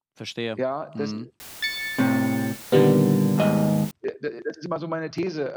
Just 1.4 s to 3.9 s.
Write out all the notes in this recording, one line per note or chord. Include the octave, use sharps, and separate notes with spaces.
A6 C#7
A2 C3
A#2 D3 D#3 G3 B3
D#2 G#2 D#5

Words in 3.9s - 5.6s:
das ist immer so meine These.